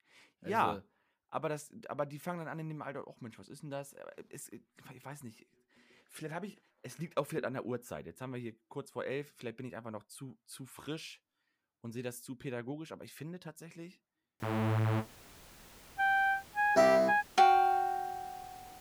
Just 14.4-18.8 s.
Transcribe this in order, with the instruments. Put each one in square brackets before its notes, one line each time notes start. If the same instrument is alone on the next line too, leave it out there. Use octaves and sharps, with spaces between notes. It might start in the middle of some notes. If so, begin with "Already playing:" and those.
[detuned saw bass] A2
[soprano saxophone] G5
G#5
[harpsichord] C2 E4 [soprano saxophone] G4
[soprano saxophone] G#5
[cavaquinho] F#4 F5 G5